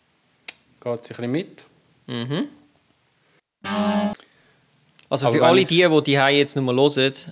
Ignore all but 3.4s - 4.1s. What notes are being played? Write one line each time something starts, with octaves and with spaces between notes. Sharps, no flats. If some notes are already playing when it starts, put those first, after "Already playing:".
G2 G#3